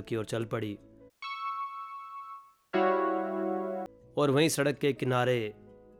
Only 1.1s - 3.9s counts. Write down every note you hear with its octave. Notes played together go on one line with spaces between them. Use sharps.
C#6 E6
G3 E4 F#4 C#5 E5 F5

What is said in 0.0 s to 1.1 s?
की ओर चल पड़ी